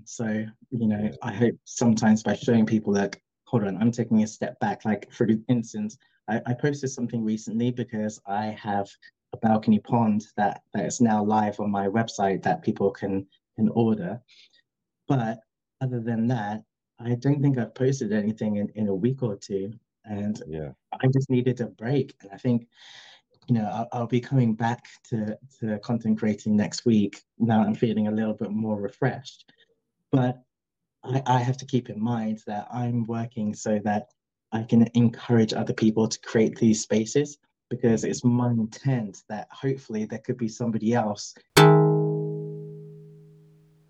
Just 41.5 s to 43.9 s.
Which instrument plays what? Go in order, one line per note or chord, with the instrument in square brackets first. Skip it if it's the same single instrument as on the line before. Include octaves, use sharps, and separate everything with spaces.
[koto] D#3 G#3 E5 A5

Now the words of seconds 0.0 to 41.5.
So you know I hope sometimes by showing people that hold on I'm taking a step back. Like for instance I, I posted something recently because I have a balcony pond that that is now live on my website that people can can order. But other than that, I don't think I've posted anything in, in a week or two. And yeah I just needed a break. And I think, you know, I'll, I'll be coming back to, to content creating next week. Now I'm feeling a little bit more refreshed. But I, I have to keep in mind that I'm working so that I can encourage other people to create these spaces because it's my intent that hopefully there could be somebody else